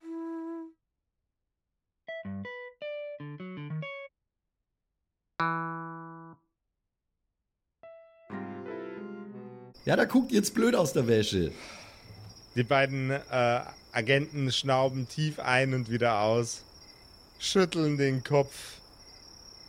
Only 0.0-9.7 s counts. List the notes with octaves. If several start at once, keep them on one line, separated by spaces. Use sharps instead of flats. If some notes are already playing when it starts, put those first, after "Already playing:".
E4
E5
G2
B4
D5
D3
F#3
D3
D#3
C#5
E3
E5
G#2 C3 G3 C4 F4 A#6
E4 A4 B4
G#3
B2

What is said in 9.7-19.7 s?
Ja, da guckt ihr jetzt blöd aus der Wäsche. Die beiden äh, Agenten schnauben tief ein und wieder aus, schütteln den Kopf.